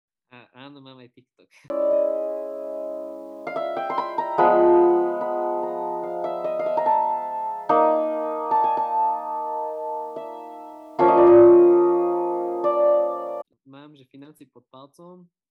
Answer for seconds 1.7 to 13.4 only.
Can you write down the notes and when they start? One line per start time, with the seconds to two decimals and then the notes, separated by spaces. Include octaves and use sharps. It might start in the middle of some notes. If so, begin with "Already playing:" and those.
Already playing: G#3 C#4 E4 D5
1.91 D#5
3.47 F5
3.56 E5
3.77 G5
3.90 C6
3.98 B5
4.18 A#5
4.38 F3 G#3 B3 B5
5.21 B5
5.63 A#5
6.03 F5
6.24 E5
6.44 D#5
6.59 F5
6.66 E5
6.77 A#5
6.86 A5
7.69 A#3 D#4
8.51 A5
8.64 G#5
8.77 A5
10.16 E5
10.99 F3 A#3 C#4 F4 E5
11.08 D#5
11.18 D5
11.27 D#5
12.64 D5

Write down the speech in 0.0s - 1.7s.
A, áno, mám aj TikTok.